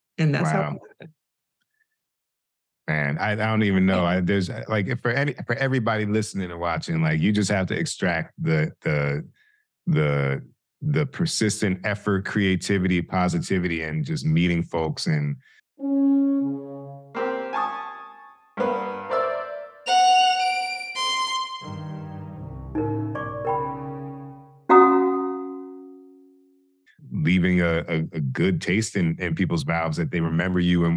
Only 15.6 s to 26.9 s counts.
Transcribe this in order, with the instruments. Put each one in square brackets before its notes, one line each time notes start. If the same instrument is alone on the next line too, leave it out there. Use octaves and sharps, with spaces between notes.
[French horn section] C#4
C#3
[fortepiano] A#3 C4 G4
G#5 A5 C#6 D#6
G2 A#3 B3
A#4 C5 D5 E5 E6
[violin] F#5 F7
D7
C6
[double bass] G2 D#3
C2
[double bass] A2 C#3 [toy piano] D#4 A#4
[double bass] B1 G#2 [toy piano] D5 C#6 D6
[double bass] C#3 [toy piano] A#4 G5 B5
[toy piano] C#4 F#4 F5 F#5 A#5 D#6